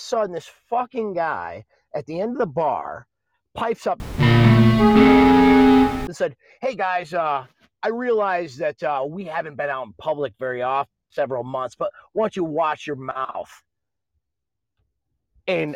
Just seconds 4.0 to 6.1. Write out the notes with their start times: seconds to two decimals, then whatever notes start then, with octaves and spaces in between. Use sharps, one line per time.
4.19 A#2 D3 B5
4.46 A3
4.79 G#4
4.96 C4 G#4 A4